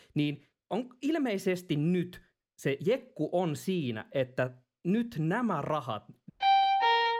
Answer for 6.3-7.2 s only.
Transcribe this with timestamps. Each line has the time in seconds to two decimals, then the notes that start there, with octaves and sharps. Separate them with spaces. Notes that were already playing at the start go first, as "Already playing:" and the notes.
6.41 G5
6.81 A#4